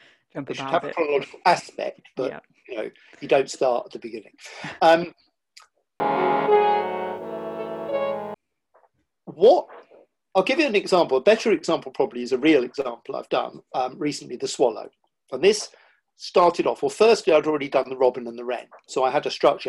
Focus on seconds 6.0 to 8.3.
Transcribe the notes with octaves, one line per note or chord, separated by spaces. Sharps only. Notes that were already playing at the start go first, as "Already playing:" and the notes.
Already playing: D#2 C#3 E3 G#3
F#4
G#2 F#3 A3 G#4
F#2 E3 A3
A4
A2 E3 G#3 C#5